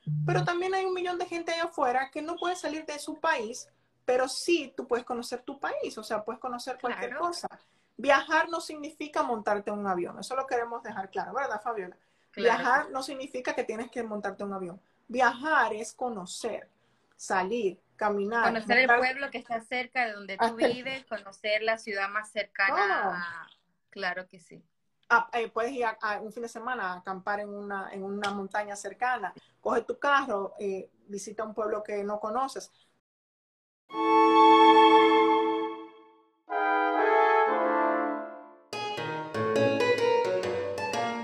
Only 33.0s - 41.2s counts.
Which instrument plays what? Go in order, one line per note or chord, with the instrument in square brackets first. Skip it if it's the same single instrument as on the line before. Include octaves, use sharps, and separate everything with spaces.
[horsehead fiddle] E4 A4 [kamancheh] A5 C#6
[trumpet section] D#4 G#4 B4 F5 G5 B5
F#4 G#4 A4 E5 G#5
A3 D4 E4 F4 C5
[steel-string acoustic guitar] G#4
D#3
A2
C#4
B4
A#4
F#3
G2
A5
A#3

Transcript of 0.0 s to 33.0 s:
Pero también hay un millón de gente allá afuera que no puede salir de su país, pero sí tú puedes conocer tu país, o sea, puedes conocer cualquier Claro. cosa. Viajar no significa montarte en un avión, eso lo queremos dejar claro, ¿verdad, Fabiola? Claro. Viajar no significa que tienes que montarte en un avión. Viajar es conocer, salir, caminar. conocer el pueblo que está cerca de donde tú vives, conocer la ciudad más cercana. Claro que sí. Ah, eh, puedes ir a, a un fin de semana a acampar en una, en una montaña cercana, coge tu carro, eh, visita un pueblo que no conoces.